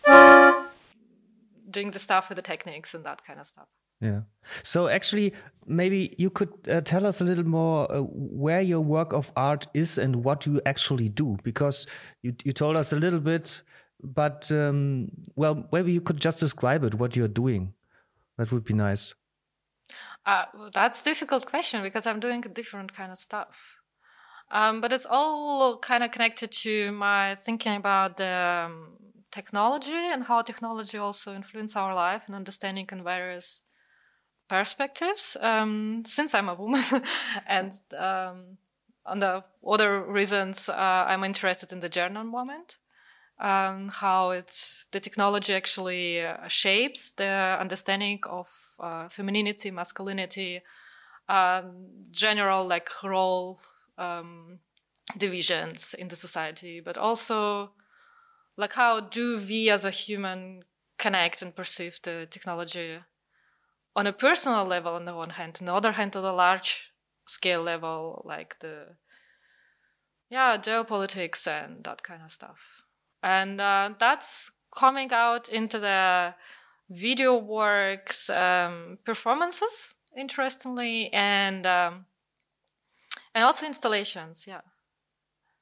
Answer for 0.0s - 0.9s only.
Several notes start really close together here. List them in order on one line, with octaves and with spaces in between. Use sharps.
D5 C#4 F4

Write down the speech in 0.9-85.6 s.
doing the stuff with the techniques and that kind of stuff. Yeah. So actually maybe you could uh, tell us a little more uh, where your work of art is and what you actually do because you, you told us a little bit but um, well maybe you could just describe it what you're doing. That would be nice Uh, that's difficult question because I'm doing a different kind of stuff. Um, but it's all kind of connected to my thinking about the um, technology and how technology also influence our life and understanding in various perspectives. Um, since I'm a woman and, um, on the other reasons, uh, I'm interested in the gender moment. Um, how it the technology actually uh, shapes the understanding of uh, femininity, masculinity, um, general like role um, divisions in the society, but also like how do we as a human connect and perceive the technology on a personal level on the one hand, on the other hand, on a large scale level, like the yeah geopolitics and that kind of stuff, and uh, that's coming out into the video works um, performances interestingly and um, and also installations yeah